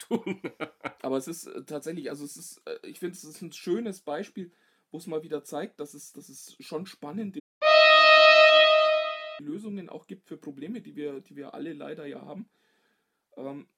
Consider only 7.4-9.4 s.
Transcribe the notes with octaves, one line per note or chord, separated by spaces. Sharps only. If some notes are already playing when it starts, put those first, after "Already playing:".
D#5 E5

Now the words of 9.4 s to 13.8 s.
Lösungen auch gibt für Probleme, die wir, die wir alle leider ja haben. Ähm,